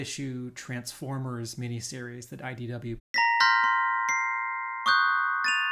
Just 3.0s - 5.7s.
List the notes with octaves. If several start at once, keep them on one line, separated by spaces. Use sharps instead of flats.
A#5 A#6 B6
C6 F6 G6 A#6 B6
C6
C7
C#6 D#6 F#6 G6
A6 D#7 F7